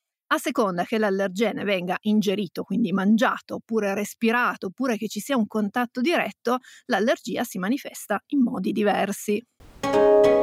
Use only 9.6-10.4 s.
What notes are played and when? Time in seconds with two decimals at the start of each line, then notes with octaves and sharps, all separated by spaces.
9.83 C#4
9.93 G#3 D#4
10.24 B3 C#4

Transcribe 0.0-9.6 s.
A seconda che l'allergene venga ingerito, quindi mangiato, oppure respirato, oppure che ci sia un contatto diretto, l'allergia si manifesta in modi diversi.